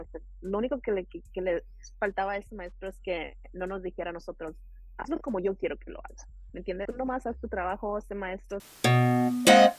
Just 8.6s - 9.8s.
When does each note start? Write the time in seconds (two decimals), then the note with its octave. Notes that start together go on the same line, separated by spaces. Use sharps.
8.84 B2
9.47 G#3 A#3 C4 D#5 F#5